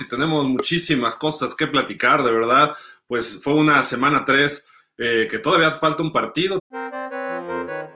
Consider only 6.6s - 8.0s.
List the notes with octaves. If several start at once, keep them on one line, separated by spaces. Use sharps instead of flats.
C4 A#4 C5
C4 C5 D5
C4 B4 C#5
F3
F2 A#4 C5
D#3 B4 C#5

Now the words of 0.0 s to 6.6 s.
y tenemos muchísimas cosas que platicar, de verdad. Pues fue una semana tres eh, que todavía falta un partido,